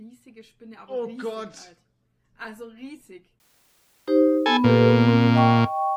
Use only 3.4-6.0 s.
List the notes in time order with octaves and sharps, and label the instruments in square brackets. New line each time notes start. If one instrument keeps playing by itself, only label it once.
[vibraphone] D#4 G4 C5
[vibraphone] B3 B5 [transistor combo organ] A4 G#5
[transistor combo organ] A#2 [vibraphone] G4 A4 B4
[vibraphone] B3
C4 A#4
D#5 G5 C#6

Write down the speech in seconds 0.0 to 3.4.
riesige Spinne. Aber Oh riesig Gott. Halt. Also riesig.